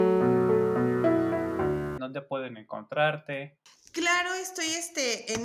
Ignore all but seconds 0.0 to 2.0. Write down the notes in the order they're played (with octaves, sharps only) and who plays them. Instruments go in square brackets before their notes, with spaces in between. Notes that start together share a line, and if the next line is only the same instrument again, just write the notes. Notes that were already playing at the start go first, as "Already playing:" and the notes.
Already playing: [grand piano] F#3 [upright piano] A3
[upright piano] B2
A3
B2
E4
E4
D2